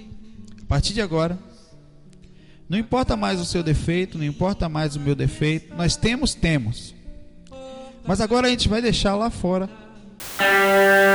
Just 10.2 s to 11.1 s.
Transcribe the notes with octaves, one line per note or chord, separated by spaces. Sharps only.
G3